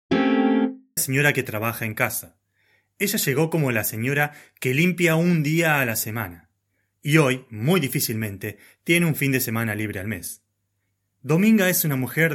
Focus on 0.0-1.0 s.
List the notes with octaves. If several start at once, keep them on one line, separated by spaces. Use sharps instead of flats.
A3 A#3 C4 C#4 G4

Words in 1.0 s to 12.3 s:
señora que trabaja en casa. Ella llegó como la señora que limpia un día a la semana. Y hoy, muy difícilmente, tiene un fin de semana libre al mes. Dominga es una mujer